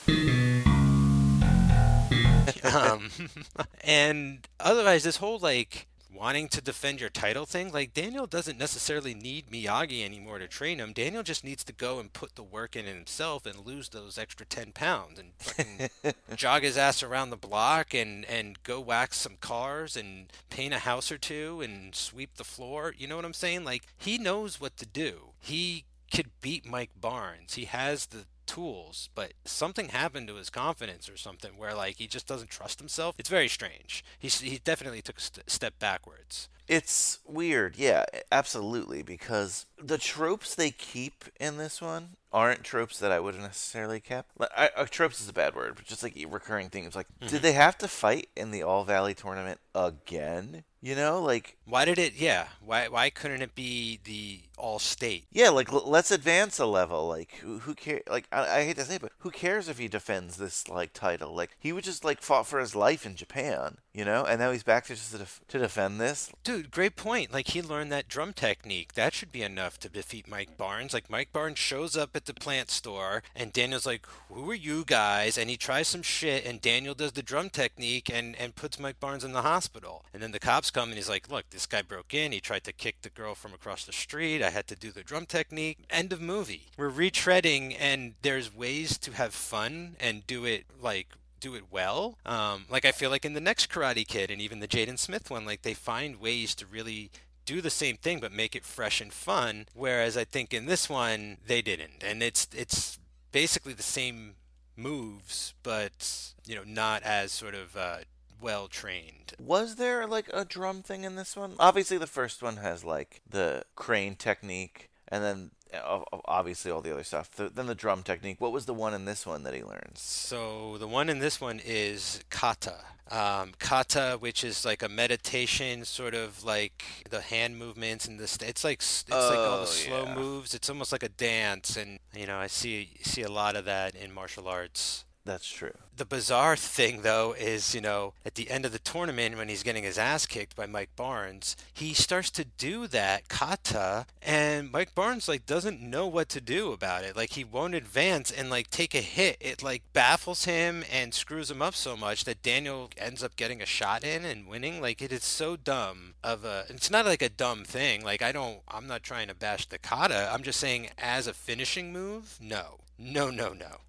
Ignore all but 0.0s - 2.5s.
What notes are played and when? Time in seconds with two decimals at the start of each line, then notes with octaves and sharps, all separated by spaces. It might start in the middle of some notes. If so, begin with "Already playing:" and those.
0.08 D#3
0.27 B2
0.66 C#2
1.41 F1
1.69 D#1
2.11 A#2
2.24 E1